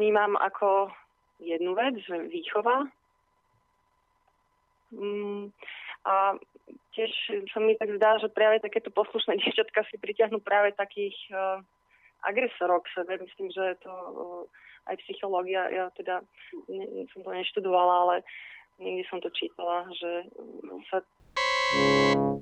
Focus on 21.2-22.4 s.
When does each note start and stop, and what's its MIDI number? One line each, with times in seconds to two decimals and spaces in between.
21.37 22.13 72
21.37 22.13 73
21.37 22.13 83
21.73 22.33 37
21.73 22.33 44
21.73 22.33 49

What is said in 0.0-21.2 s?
vnímam ako jednu vec, že výchova. Um, a tiež sa mi tak zdá, že práve takéto poslušné dievčatka si priťahnú práve takých uh, agresorov k sebe. Myslím, že je to uh, aj psychológia, ja teda ne, som to neštudovala, ale niekde som to čítala, že sa